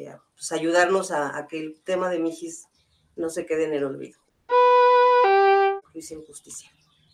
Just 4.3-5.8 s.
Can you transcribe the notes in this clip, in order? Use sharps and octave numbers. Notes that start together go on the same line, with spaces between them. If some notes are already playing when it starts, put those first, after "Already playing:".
B4
G4